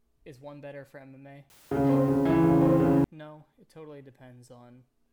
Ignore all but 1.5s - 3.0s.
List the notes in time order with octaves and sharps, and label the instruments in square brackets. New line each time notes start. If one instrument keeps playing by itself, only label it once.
[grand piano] C#3
C4
C#3
E3
C#3
C4
C#3